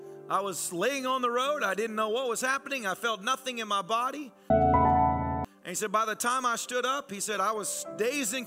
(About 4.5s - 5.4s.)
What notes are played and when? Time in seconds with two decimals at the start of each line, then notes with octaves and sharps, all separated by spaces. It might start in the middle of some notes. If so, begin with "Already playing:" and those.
Already playing: E2 C#3 A3 E5 F#5
4.74 B5
4.85 A5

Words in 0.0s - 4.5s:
I was laying on the road. I didn't know what was happening. I felt nothing in my body.